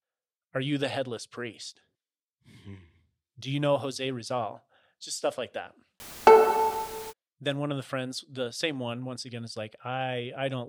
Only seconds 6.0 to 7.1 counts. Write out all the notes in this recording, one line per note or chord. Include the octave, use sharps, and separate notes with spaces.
A4